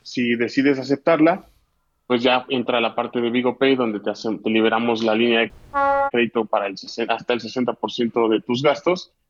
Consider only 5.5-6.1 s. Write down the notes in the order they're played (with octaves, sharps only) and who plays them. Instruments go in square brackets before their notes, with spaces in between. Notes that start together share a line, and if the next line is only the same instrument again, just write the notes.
[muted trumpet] C#4